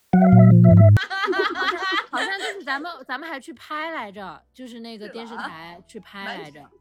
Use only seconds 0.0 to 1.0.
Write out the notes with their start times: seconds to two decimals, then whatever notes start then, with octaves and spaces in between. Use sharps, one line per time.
0.13 F#3 F#5
0.22 E5
0.27 F5
0.32 A#2
0.39 E5
0.51 F3
0.64 E5
0.71 G#2
0.77 E5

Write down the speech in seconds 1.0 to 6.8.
好像就是咱们咱们还去拍来着，就是那个电视台去拍来着。